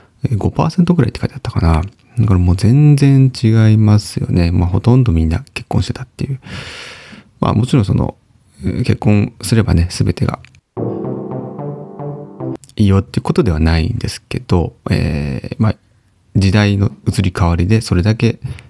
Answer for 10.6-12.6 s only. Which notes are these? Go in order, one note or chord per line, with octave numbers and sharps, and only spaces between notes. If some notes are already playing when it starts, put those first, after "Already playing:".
G2 A#2 E3 A3 D4 F#4
C3
C3
D3
D3
C3 E4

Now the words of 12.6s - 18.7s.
いいよっていうことではないんですけど、えーまあ時代の移り変わりでそれだけ、